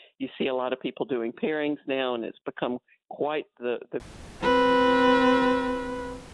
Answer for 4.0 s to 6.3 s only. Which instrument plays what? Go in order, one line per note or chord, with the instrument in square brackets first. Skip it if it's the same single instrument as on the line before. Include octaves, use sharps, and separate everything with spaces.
[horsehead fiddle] C4 B4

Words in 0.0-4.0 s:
you see a lot of people doing pairings now, and it's become quite the the